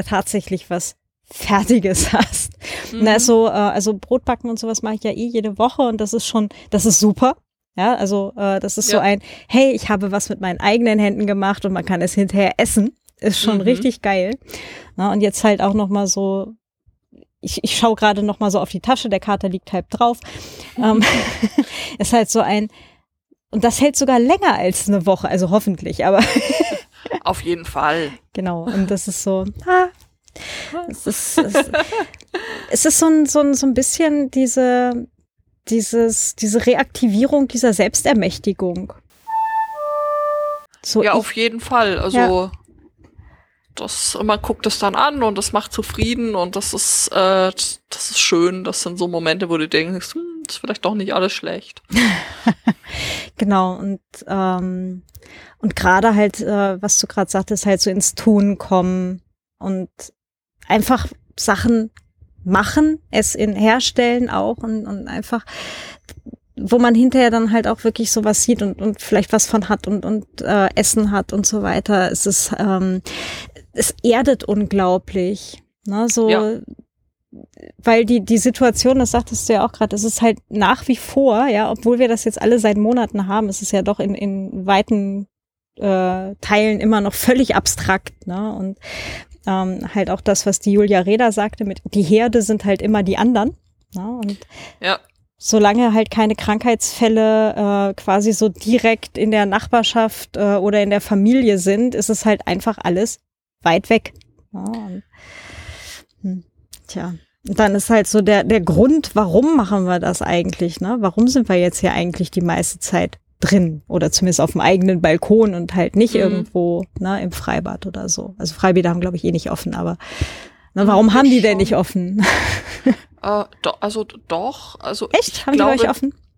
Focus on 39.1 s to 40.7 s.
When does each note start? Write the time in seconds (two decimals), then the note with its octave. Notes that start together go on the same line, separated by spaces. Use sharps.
39.29 A5
39.76 D5